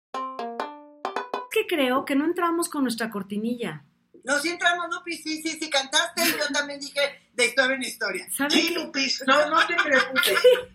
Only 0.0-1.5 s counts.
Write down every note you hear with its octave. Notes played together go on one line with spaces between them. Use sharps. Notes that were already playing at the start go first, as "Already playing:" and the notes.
C4
A#3
D4
G4
B4
B4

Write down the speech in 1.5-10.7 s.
qué creo? Que no entramos con nuestra cortinilla. No, si entramos, Lupi, sí, sí, sí, cantaste y yo también dije de historia en historia. ¿Sabes Sí? Lupis, no, no te preocupes.